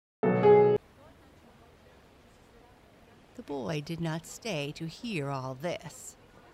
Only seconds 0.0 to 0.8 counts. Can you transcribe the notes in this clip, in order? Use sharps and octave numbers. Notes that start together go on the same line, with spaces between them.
B2 F#3 B3 A4
G#4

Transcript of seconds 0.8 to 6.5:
The boy did not stay to hear all this.